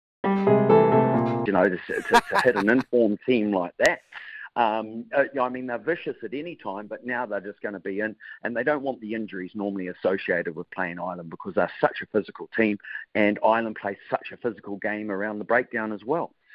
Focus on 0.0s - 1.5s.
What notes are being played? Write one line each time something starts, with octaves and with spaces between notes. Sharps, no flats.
G3 G4
C3 G#3 G#4
E3 A3 A4
C3 A3 A4
A#2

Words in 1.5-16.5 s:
You know, to, to, to hit an informed team like that. Um, uh, I mean, they're vicious at any time, but now they're just going to be in, and they don't want the injuries normally associated with playing Ireland because they're such a physical team, and Ireland plays such a physical game around the breakdown as well.